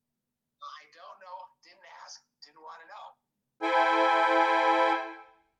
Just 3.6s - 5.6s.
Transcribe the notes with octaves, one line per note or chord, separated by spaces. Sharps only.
E4 A4 C5 G5 G#5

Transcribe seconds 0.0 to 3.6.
I don't know. Didn't ask. Didn't want to know.